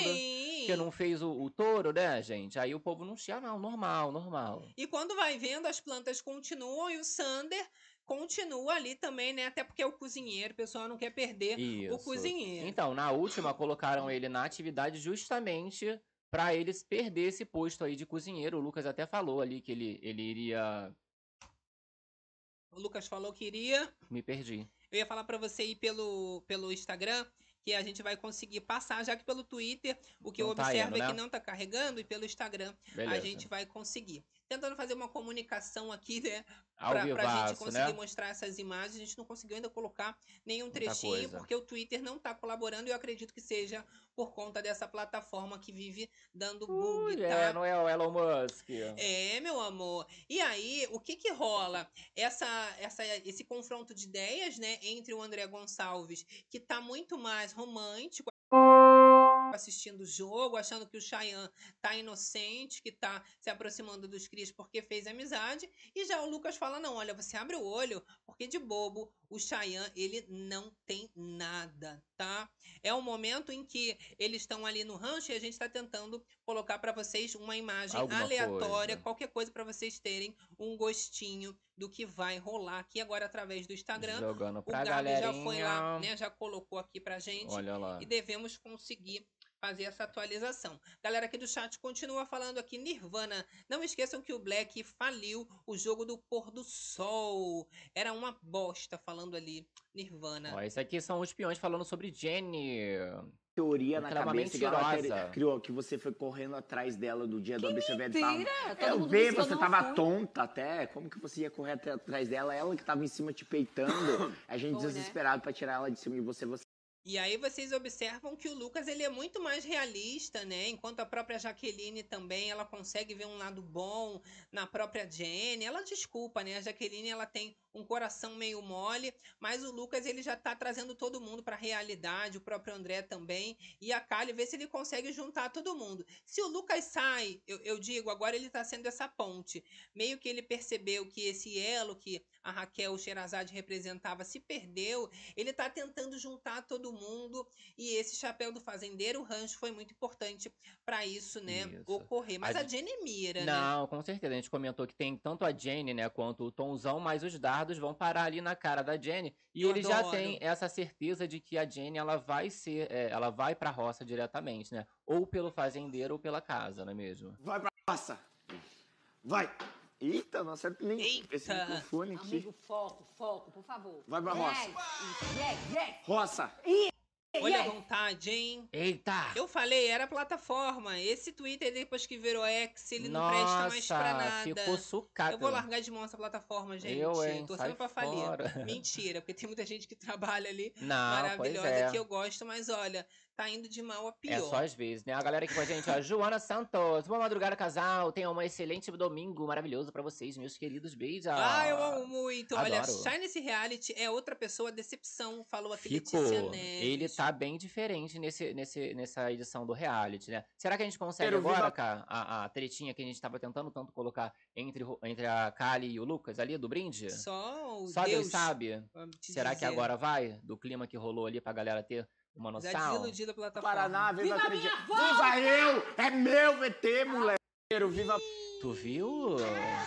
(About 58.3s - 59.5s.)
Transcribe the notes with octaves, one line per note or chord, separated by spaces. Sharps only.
C4 C5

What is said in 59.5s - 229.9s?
assistindo o jogo, achando que o Cheyenne tá inocente, que tá se aproximando dos Cris porque fez amizade, e já o Lucas fala, não, olha, você abre o olho, porque de bobo, o Cheyenne, ele não tem nada, tá? É o momento em que eles estão ali no rancho e a gente tá tentando colocar pra vocês uma imagem Alguma aleatória, coisa. qualquer coisa pra vocês terem um gostinho do que vai rolar aqui agora através do Instagram. Jogando O pra Gabi galerinha. já foi lá, né? Já colocou aqui pra gente Olha lá. e devemos conseguir fazer essa atualização. Galera aqui do chat continua falando aqui Nirvana. Não esqueçam que o Black faliu o jogo do pôr do sol. Era uma bosta falando ali Nirvana. Ó, esse aqui são os peões falando sobre Jenny. teoria na cabeça que ela criou, que você foi correndo atrás dela do dia do ABCV. Mentira! Todo Eu vi, que você tava tonta até. Como que você ia correr até- atrás dela? Ela que tava em cima te peitando. A gente né? desesperado pra tirar ela de cima de você. Você E aí vocês observam que o Lucas ele é muito mais realista, né? Enquanto a própria Jaqueline também, ela consegue ver um lado bom na própria Jenny. Ela desculpa, né? A Jaqueline ela tem um coração meio mole, mas o Lucas ele já tá trazendo todo mundo pra realidade, o próprio André também. E a Kali vê se ele consegue juntar todo mundo. Se o Lucas sai, eu, eu digo, agora ele tá sendo essa ponte. Meio que ele percebeu que esse elo que a Raquel Sherazade representava se perdeu, ele tá tentando juntar todo mundo e esse chapéu do fazendeiro, o rancho foi muito importante pra isso, né, Isso. ocorrer. Mas A a, Jenny mira, né? Não, com certeza. A gente comentou que tem tanto a Jenny, né, quanto o Tomzão, mas os dardos vão parar ali na cara da Jenny. E Eu ele já adoro. tem essa certeza de que a Jenny, ela vai ser, é, ela vai pra roça diretamente, né? Ou pelo fazendeiro ou pela casa, não é mesmo? vai pra roça. Vai. Eita, não acerta nem Eita. esse microfone aqui. Amigo, foco, foco, por favor. Vai pra roça. Yes, yes, yes. Roça. Olha a vontade, hein? Eita! Eu falei, era plataforma. Esse Twitter, depois que virou X, ele não presta mais pra nada. ficou sucata. Eu vou largar de mão essa plataforma, gente. Eu, hein? Tô Sai sendo pra falir. Mentira, porque tem muita gente que trabalha ali Não, pois maravilhosa é. que eu gosto, mas olha, tá indo de mal a pior. É só às vezes, né? A galera aqui com a gente, ó. Joana Santos. Boa madrugada, casal. Tenham um excelente domingo maravilhoso pra vocês, meus queridos. Beijos. Ah, eu amo muito. Olha, Adoro. Shine nesse reality é outra pessoa, decepção, falou aqui Ficou. Letícia Neves. Ele tá bem diferente nesse, nesse, nessa edição do reality, né? Será que a gente consegue Quero agora, cara, a, a tretinha que a gente tava tentando tanto colocar entre, entre a Kali e o Lucas ali do brinde? Só o Só Deus Deus sabe. Será que dizer. agora vai? Do clima que rolou ali pra galera ter uma Já noção? desiludida a plataforma. Paraná, viva, Viva minha avó! Viva eu! É meu VT, moleque! Viva Tu viu?